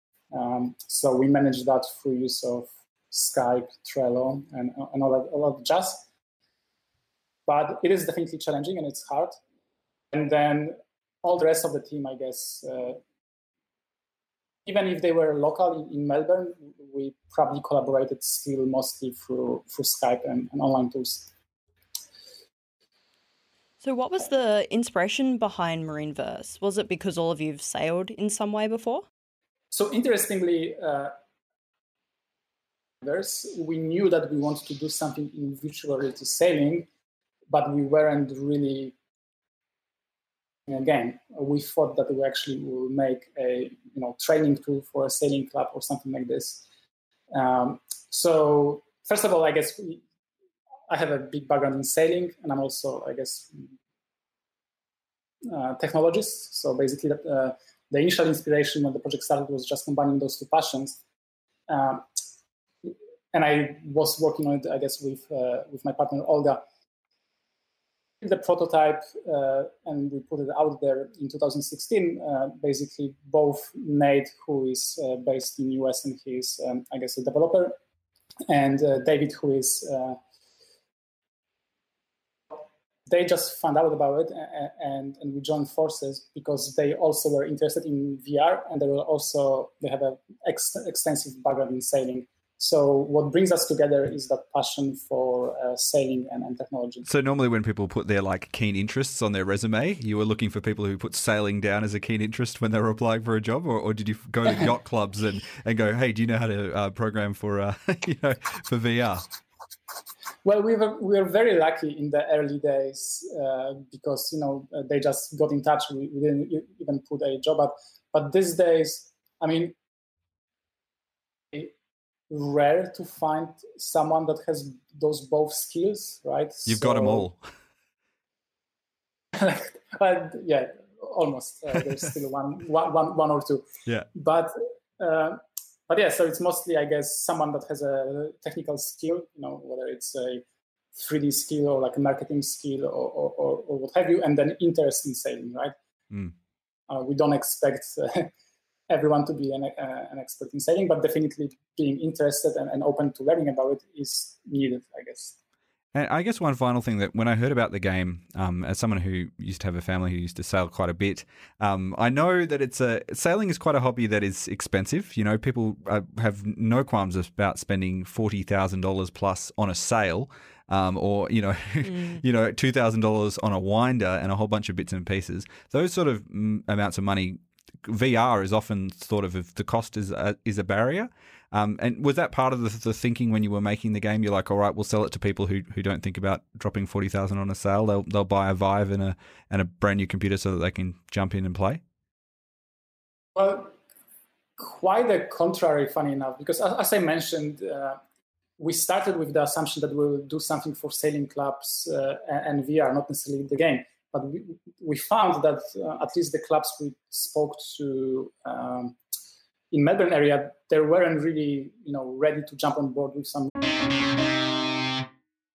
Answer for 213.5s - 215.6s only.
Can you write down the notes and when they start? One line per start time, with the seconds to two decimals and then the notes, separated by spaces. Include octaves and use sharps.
213.55 C#4
213.62 C3 D#4
213.80 C#4
213.90 C3
214.00 C#4
214.18 C3 D#4